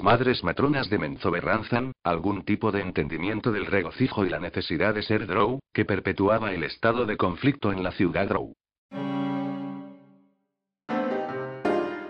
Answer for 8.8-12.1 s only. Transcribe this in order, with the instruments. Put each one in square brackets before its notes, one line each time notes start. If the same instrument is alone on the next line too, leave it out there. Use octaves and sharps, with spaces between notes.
[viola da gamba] C#3 G3
[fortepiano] D3 A3 B3 C4
D#4 G4
C3
G3 G#3 D4 D#4 F4